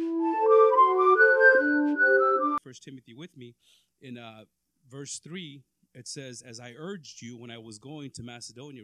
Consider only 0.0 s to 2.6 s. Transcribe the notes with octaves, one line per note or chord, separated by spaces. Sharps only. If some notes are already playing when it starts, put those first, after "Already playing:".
Already playing: E4
A5
A4 C5
D6
B5
F#4 C6
D6
A4 C5 F#6
G6
D4 F#6
G4 C5 F#6
E6
D4 D6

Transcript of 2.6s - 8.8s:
First Timothy with me in verse three it says, As I urged you when I was going to Macedonia,